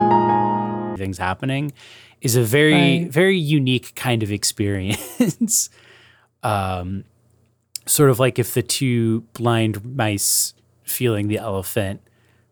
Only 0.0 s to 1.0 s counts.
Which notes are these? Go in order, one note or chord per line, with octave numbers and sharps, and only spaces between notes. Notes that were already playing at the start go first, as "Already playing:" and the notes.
Already playing: A#2 F3 G#3 G#5
A#5
G#5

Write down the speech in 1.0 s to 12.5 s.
things happening is a very Right. very unique kind of experience um sort of like if the two blind mice feeling the elephant